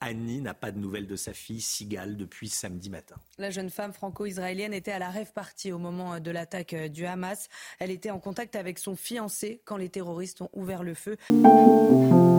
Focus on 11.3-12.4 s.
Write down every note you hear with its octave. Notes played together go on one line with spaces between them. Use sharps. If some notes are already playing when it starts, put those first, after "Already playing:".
Already playing: D3 A#3
A3 G5
A3
C3
F3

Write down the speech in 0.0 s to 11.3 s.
Annie n'a pas de nouvelles de sa fille Sigal depuis samedi matin. La jeune femme franco-israélienne était à la rêve partie au moment de l'attaque du Hamas. Elle était en contact avec son fiancé quand les terroristes ont ouvert le feu.